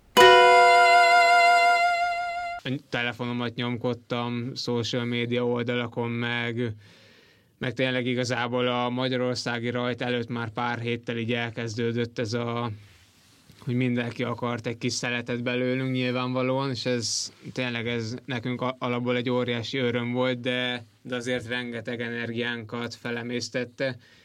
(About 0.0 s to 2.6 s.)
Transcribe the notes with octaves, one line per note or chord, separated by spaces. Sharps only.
F#4 B4 F5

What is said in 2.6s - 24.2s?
telefonomat nyomkodtam, social média oldalakon, meg, meg tényleg igazából a magyarországi rajt előtt már pár héttel így elkezdődött ez a hogy mindenki akart egy kis szeletet belőlünk nyilvánvalóan, és ez tényleg ez nekünk alapból egy óriási öröm volt, de, de azért rengeteg energiánkat felemésztette.